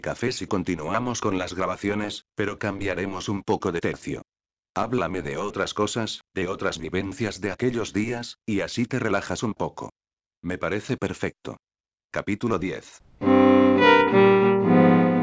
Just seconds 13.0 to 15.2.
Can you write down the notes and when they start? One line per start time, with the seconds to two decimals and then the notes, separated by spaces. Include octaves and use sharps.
13.23 G2 C4
13.80 A#4 B4
14.10 A#2 G3 A#3
14.62 G#2 F3 B3